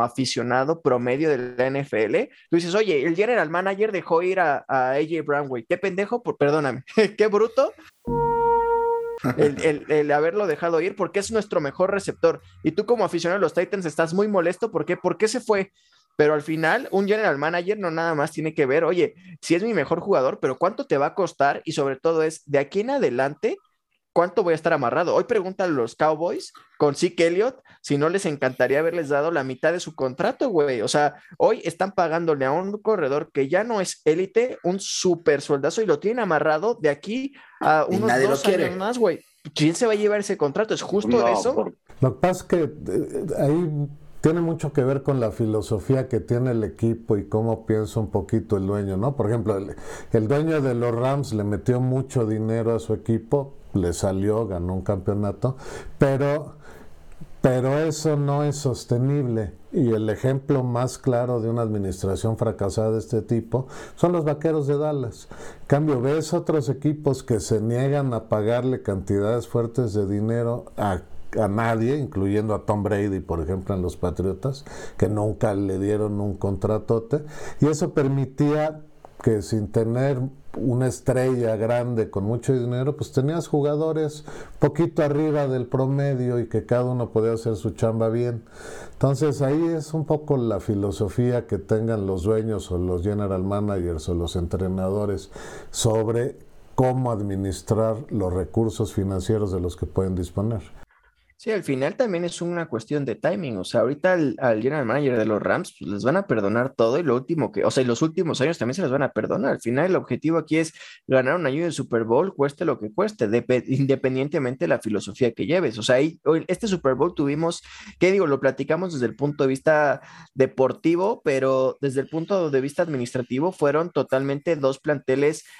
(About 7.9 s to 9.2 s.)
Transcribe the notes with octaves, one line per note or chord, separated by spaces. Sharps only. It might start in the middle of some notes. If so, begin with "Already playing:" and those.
G1 A#4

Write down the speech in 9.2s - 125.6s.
el, el, haberlo dejado ir porque es nuestro mejor receptor. Y tú como aficionado de los Titans estás muy molesto. ¿Por qué? ¿Por qué se fue? Pero al final, un general manager no nada más tiene que ver, oye, si es mi mejor jugador, pero cuánto te va a costar y sobre todo es de aquí en adelante, ¿cuánto voy a estar amarrado? Hoy preguntan los Cowboys con Zeke Elliott si no les encantaría haberles dado la mitad de su contrato, güey. O sea, hoy están pagándole a un corredor que ya no es élite, un super soldazo y lo tienen amarrado de aquí a unos dos años más, güey. ¿Quién se va a llevar ese contrato? ¿Es justo eso? Lo que pasa es que eh, ahí tiene mucho que ver con la filosofía que tiene el equipo y cómo piensa un poquito el dueño, ¿no? Por ejemplo, el, el dueño de los Rams le metió mucho dinero a su equipo, le salió, ganó un campeonato, pero, pero eso no es sostenible. Y el ejemplo más claro de una administración fracasada de este tipo son los vaqueros de Dallas. En cambio, ves otros equipos que se niegan a pagarle cantidades fuertes de dinero a a nadie, incluyendo a Tom Brady, por ejemplo, en los Patriotas, que nunca le dieron un contratote, y eso permitía que sin tener una estrella grande con mucho dinero, pues tenías jugadores poquito arriba del promedio y que cada uno podía hacer su chamba bien. Entonces ahí es un poco la filosofía que tengan los dueños o los general managers o los entrenadores sobre cómo administrar los recursos financieros de los que pueden disponer. Sí, al final también es una cuestión de timing. O sea, ahorita al, general manager de los Rams pues, les van a perdonar todo y lo último que, o sea, y los últimos años también se les van a perdonar. Al final el objetivo aquí es ganar un año de Super Bowl, cueste lo que cueste, independientemente de la filosofía que lleves. O sea, este Super Bowl tuvimos, ¿qué digo? Lo platicamos desde el punto de vista deportivo, pero desde el punto de vista administrativo fueron totalmente dos planteles